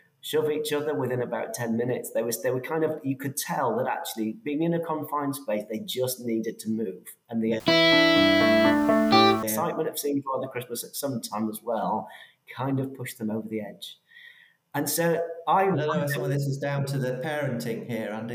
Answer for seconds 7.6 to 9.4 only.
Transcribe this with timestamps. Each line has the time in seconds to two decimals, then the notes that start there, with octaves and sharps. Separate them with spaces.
7.67 E3 E4
7.92 D4
8.16 G2
8.41 A3
8.65 D4
8.89 A3
9.11 A2 G4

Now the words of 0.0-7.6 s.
shove each other within about 10 minutes. They was they were kind of you could tell that actually being in a confined space, they just needed to move. And the yeah.